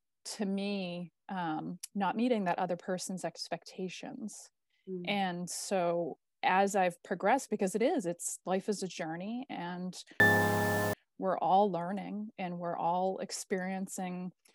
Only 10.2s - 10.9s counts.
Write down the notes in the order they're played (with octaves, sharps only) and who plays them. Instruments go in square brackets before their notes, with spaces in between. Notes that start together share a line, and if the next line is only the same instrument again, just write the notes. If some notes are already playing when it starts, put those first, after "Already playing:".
Already playing: [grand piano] G#2 F3 G#3 B3 A6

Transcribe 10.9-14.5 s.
we're all learning and we're all experiencing